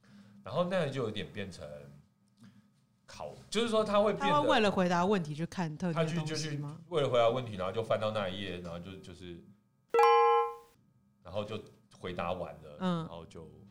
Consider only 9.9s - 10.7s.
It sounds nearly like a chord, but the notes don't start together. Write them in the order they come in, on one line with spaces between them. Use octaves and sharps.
A#4 G#5 C6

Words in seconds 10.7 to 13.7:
然后就回答完了，嗯，然后就